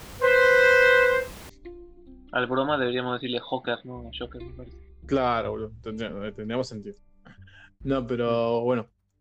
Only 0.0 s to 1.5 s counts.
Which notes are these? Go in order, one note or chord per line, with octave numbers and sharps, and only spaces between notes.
B4 C5